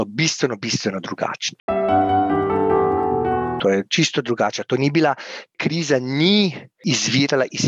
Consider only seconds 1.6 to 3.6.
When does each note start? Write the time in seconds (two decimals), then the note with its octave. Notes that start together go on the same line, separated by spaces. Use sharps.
1.68 G3 E5
1.89 G2 F#5
2.09 G2 F#5
2.30 D#3 G4
2.50 G2 A4
2.69 E2 G4
2.90 E2
2.97 A4
3.11 B2
3.25 F#4
3.31 E2